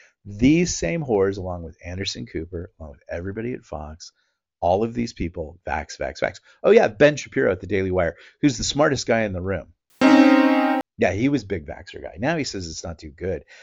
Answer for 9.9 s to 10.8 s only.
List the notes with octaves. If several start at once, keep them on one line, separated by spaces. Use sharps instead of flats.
C4 C#4 D#4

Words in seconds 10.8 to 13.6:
Yeah, he was big vaxer guy. Now he says it's not too good.